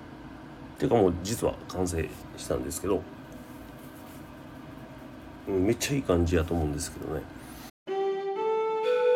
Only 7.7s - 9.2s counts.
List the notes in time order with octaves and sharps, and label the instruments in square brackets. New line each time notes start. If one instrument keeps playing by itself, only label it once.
[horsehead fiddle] G4
A4
[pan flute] B4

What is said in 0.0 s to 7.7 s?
ていうかもう実は完成したんですけど、めっちゃいい感じやと思うんですけどね。